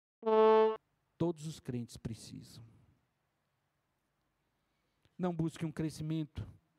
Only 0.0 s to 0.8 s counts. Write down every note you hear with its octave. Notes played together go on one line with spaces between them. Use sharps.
A3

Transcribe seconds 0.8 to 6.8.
todos os crentes precisam. Não busque um crescimento